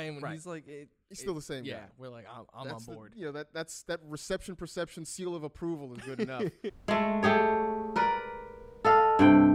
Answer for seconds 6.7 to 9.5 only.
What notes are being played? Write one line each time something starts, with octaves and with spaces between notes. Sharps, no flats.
G#3 A3
A3 G4 G#4 C#5
A#4 B4 D5
A4 D#5 F5
G2 C3 G5